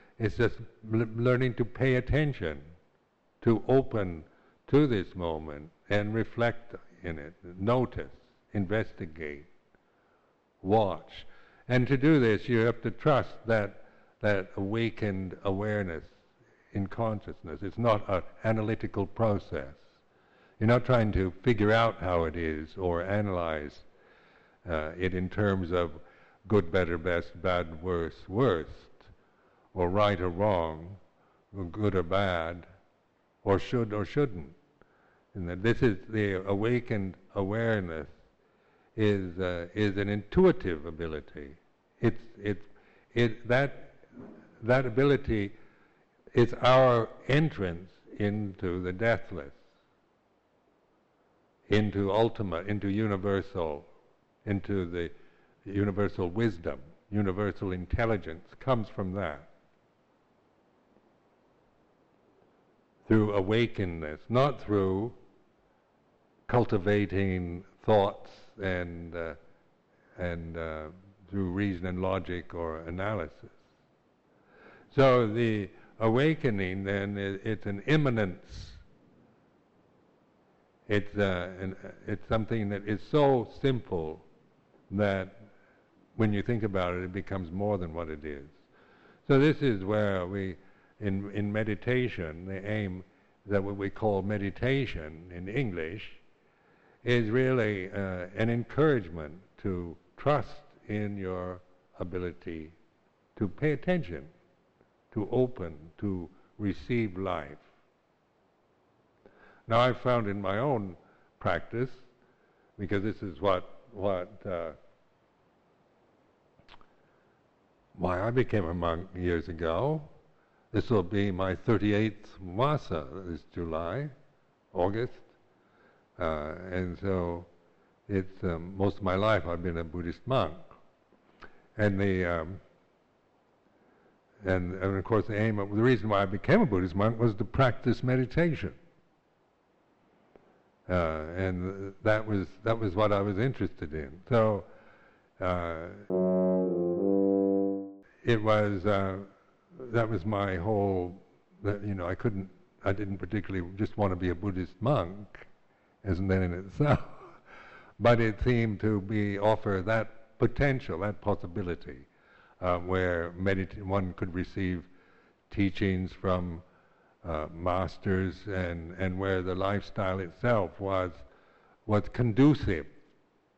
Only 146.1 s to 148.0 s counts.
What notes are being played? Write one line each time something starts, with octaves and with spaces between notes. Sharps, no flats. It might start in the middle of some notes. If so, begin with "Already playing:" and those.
Already playing: F#2
F2
G2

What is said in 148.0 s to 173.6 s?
it was uh, that was my whole. You know, I couldn't. I didn't particularly just want to be a Buddhist monk, isn't that in itself? but it seemed to be offer that potential, that possibility, uh, where one could receive teachings from uh, masters, and and where the lifestyle itself was was conducive,